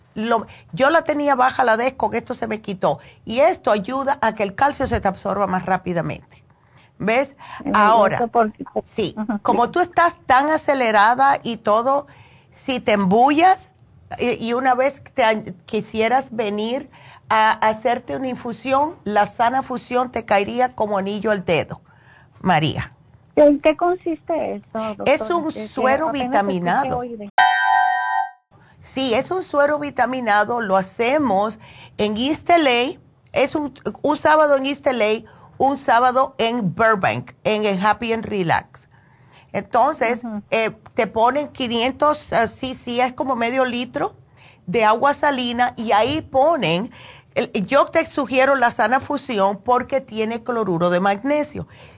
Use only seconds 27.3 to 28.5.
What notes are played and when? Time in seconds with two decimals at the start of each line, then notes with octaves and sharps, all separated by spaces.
27.38 F#5 G5 A5 B5 G6 A#6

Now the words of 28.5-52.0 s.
Sí, es un suero vitaminado, lo hacemos en East LA, es un, un sábado en East LA, un sábado en Burbank, en el Happy and Relax. Entonces, eh, te ponen 500 uh, cc, es como medio litro de agua salina y ahí ponen, yo te sugiero la sana fusión porque tiene cloruro de magnesio,